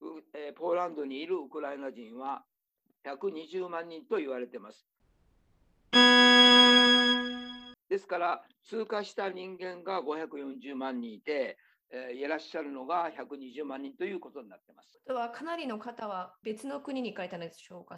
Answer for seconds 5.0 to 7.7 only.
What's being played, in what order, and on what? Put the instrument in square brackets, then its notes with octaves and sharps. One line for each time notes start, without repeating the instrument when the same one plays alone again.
[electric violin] B3 G#6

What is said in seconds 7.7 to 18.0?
ですから通過した人間が540万人いて、えー、いらっしゃるのが120万人ということになっています。ではかなりの方は別の国に行かれたのでしょうか？